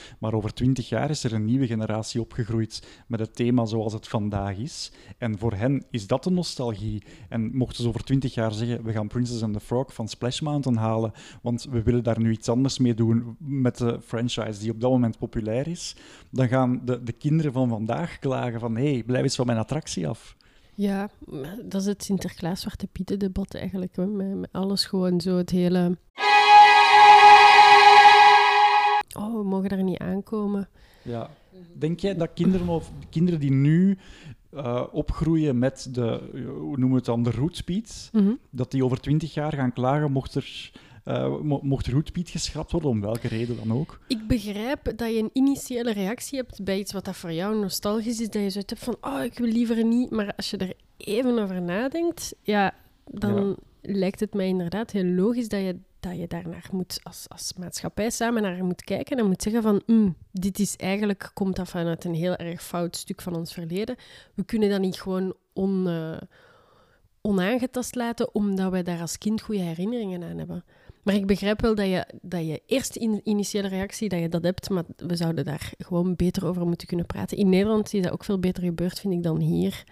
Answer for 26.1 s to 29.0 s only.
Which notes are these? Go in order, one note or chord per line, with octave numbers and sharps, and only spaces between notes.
G#4 G5 G#5 A#5 B5 C#6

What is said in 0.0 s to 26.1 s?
Maar over twintig jaar is er een nieuwe generatie opgegroeid met het thema zoals het vandaag is. En voor hen is dat een nostalgie. En mochten ze over twintig jaar zeggen, we gaan Princess and the Frog van Splash Mountain halen, want we willen daar nu iets anders mee doen met de franchise die op dat moment populair is, dan gaan de, de kinderen van vandaag klagen van hé, hey, blijf eens van mijn attractie af. Ja, dat is het Sinterklaas-Zwarte Pieten-debat eigenlijk. Met, alles gewoon zo, het hele...